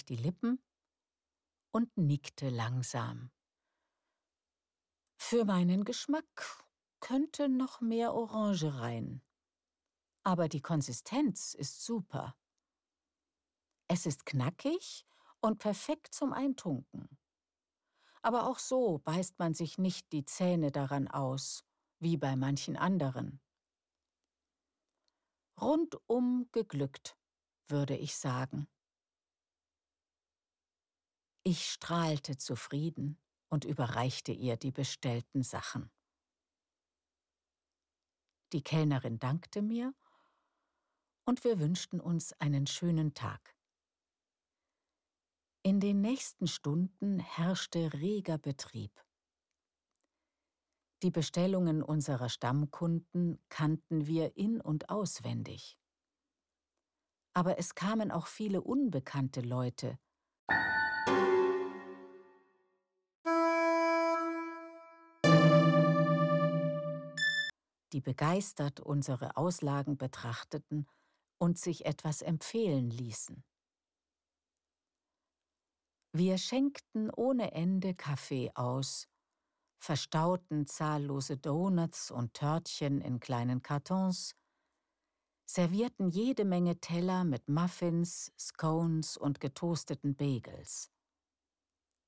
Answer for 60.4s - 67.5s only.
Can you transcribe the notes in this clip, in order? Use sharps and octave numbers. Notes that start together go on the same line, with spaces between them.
A5 F#6 A6 A#6
G3 C#4 F4 F#4
E4
D#3 E3 C4 D5
A6